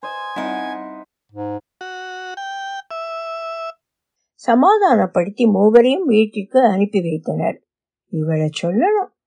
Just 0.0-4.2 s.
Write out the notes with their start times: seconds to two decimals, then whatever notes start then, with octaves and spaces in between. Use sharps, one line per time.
0.03 C5 D#5 G#5
0.36 G3 C4 C#4 D#4 E4 F#5
1.32 G#2
1.81 F#4
2.37 G5
2.91 E5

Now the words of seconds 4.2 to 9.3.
சமாதானப்படுத்தி மூவரையும் வீட்டிற்கு அனுப்பி வைத்தனர். இவளை சொல்லணும்.